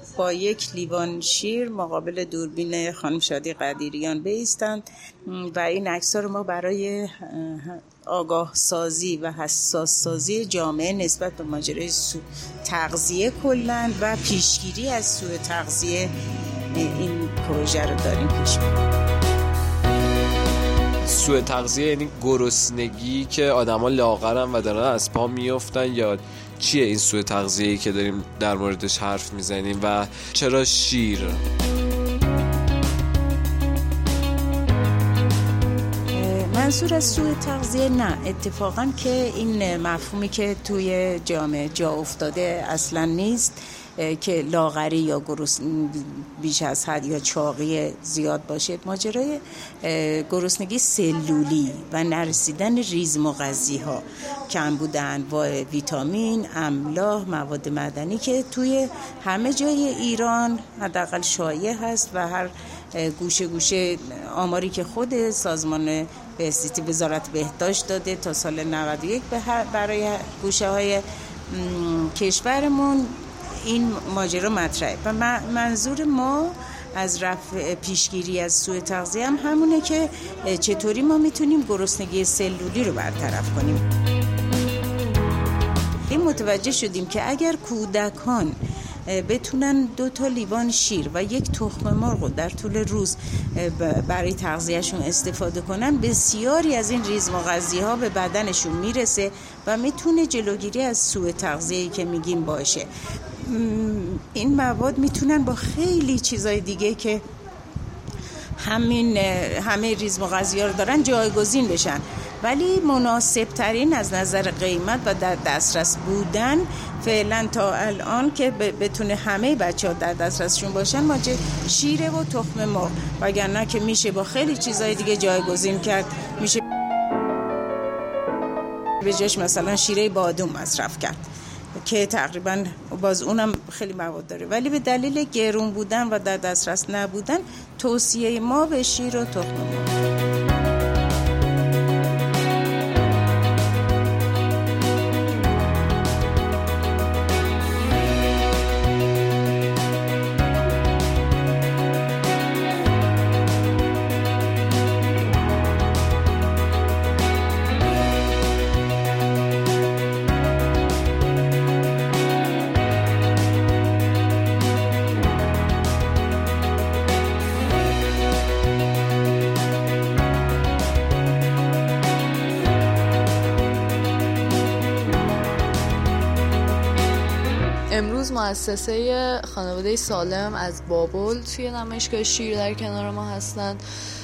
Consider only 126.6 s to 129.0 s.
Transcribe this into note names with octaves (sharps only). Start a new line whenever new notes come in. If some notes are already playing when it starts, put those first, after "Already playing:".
Already playing: C#3 E3 A#3 C#4 G#5
F#5
F5
A2 F#3 A3 C4 D#4
D#5
D5
C#5
C#5
D5
C#5
E3 A3 C4 D#4 B4
D#5
D#5
A5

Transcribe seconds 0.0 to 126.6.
با یک لیوان شیر مقابل دوربین خانم شادی قدیریان بیستند و این عکس رو ما برای آگاه سازی و حساس سازی جامعه نسبت به ماجرای سو تغذیه کلن و پیشگیری از سوء تغذیه این پروژه رو داریم پیش سوء تغذیه یعنی گرسنگی که آدما لاغرن و دارن از پا میافتن یا چیه این سوء تغذیه که داریم در موردش حرف می‌زنیم و چرا شیر؟ منظور از سوء تغذیه نه. اتفاقا که این مفهومی که توی جامعه جا افتاده اصلا نیست. که لاغری یا گروس بیش از حد یا چاقی زیاد باشه ماجرای گرسنگی سلولی و نرسیدن ریز مغذی ها کم بودن و ویتامین املاح مواد مدنی که توی همه جای ایران حداقل شایع هست و هر گوشه گوشه آماری که خود سازمان بهزیستی وزارت بهداشت داده تا سال 91 برای گوشه های کشورمون این ماجرا مطرحه. و منظور ما از رفع پیشگیری از سوء تغذیه هم همونه که چطوری ما می‌تونیم گرسنگی سلولی رو برطرف کنیم. این متوجه شدیم که اگر کودکان بتونن دو تا لیوان شیر و یک تخم مرغ در طول روز برای تغذیهشون استفاده کنن. بسیاری از این ریز ها به بدنشون می‌رسه و می‌تونه جلوگیری از سوء تغذیه‌ای که میگیم باشه. این مواد می‌تونن با خیلی چیزای دیگه که همین همه ریز مغذی ها رو دارن جایگزین بشن. ولی مناسب ترین از نظر قیمت و در دسترس بودن فعلا تا الان که بتونه همه بچه ها در دسترسشون باشن ما شیره و تخم مرغ. وگرنه که میشه با خیلی چیزای دیگه جایگزین کرد. میشه